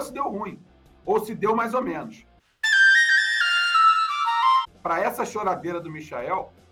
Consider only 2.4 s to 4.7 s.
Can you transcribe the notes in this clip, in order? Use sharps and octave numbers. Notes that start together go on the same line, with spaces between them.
A6
G6
A#6
G6
A6
F6
E6
D6
A#5
C6